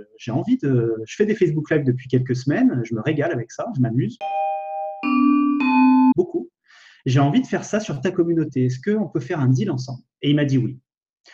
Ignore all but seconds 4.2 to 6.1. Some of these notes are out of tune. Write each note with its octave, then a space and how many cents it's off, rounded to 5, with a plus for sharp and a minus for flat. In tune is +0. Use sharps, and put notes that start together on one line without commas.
D#5 -15 G5 +15
B3 +30 D4 -25
C4 -20 A5 -10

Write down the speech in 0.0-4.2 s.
j'ai envie de... Je fais des Facebook Live depuis quelques semaines, je me régale avec ça, je m'amuse